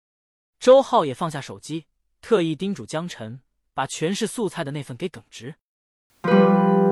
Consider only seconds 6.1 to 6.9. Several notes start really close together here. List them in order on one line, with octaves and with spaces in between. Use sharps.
F3 B4 G3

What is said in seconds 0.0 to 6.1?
周浩也放下手机，特意叮嘱江晨把全是素菜的那份给耿直，